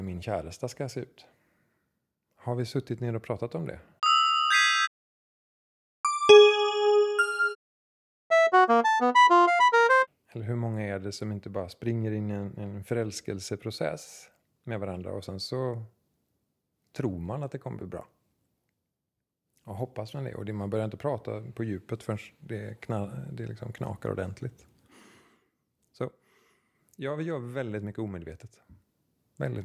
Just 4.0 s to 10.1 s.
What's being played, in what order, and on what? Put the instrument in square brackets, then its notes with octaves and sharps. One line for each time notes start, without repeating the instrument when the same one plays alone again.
[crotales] D#6 E6
G6 G#6 B6 C7 D#7
[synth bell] D6
G#4
F6
[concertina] E5
F#4
A#3
A5
B3
B5
F4
F5
B5
A#4
C5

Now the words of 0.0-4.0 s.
min käresta ska se ut? Har vi suttit ner och pratat om det?